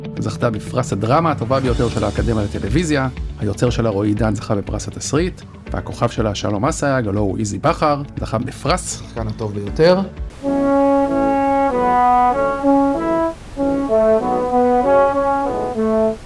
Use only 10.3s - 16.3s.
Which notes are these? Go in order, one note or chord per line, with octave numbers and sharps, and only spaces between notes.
E2 B2 F#3 C#4
A1 A2 E3 A3 C#4
E2 B2 F#3 A3 B3
F#2 D3 A3 C#4
C#4
F#1 F#2 E3 A3 E4
G#1 G#2 E3 C#4
A3
G#1 G#2 F#3 A3 B3
B3
F#2 C#3 F#3 C#4
C#4
B1 A2 G#3 B3
A3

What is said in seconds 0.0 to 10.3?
זכתה בפרס הדרמה הטובה ביותר של האקדמיה לטלוויזיה, היוצר שלה רועי עידן זכה בפרס התסריט, והכוכב שלה שלום אסייג, הלו הוא איזי בכר, זכה בפרס, השחקן הטוב ביותר.